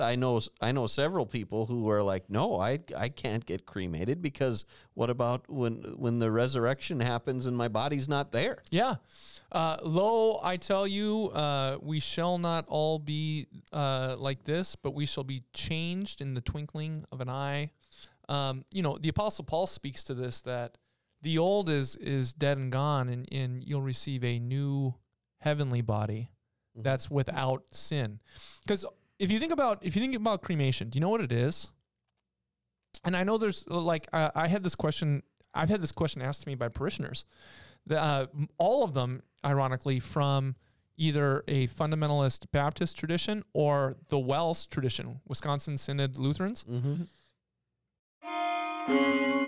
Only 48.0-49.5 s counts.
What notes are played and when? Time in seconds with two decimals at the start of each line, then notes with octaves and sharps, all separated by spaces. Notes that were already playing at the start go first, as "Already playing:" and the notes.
48.24 D#4 F4
48.88 C4 C#4 G#4 C6 F#6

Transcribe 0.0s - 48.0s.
I know, I know several people who are like, "No, I, I can't get cremated because what about when when the resurrection happens and my body's not there?" Yeah. Uh, lo, I tell you, uh, we shall not all be uh, like this, but we shall be changed in the twinkling of an eye. Um, you know, the Apostle Paul speaks to this that the old is is dead and gone, and, and you'll receive a new heavenly body that's without sin. Because if you think about if you think about cremation, do you know what it is? And I know there's like I, I had this question. I've had this question asked to me by parishioners. The, uh, all of them, ironically, from either a fundamentalist Baptist tradition or the WELS tradition, Wisconsin Synod Lutherans.